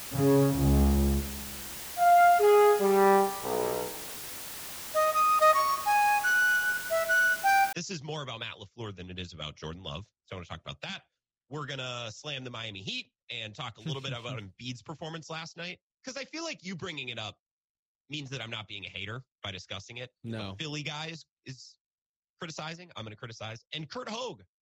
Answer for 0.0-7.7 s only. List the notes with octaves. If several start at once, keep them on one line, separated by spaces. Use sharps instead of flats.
C#3
C#2
F5
G#4
G3
B1
D#5
D#6
D#5
C#6
G#5
F#6
E5
F#6
G5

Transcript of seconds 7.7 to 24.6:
this is more about Matt LaFleur than it is about Jordan Love. So I want to talk about that. We're going to slam the Miami Heat and talk a little bit about Embiid's performance last night because I feel like you bringing it up means that I'm not being a hater by discussing it. No. Philly guy is, is criticizing. I'm going to criticize. And Curt Hogg,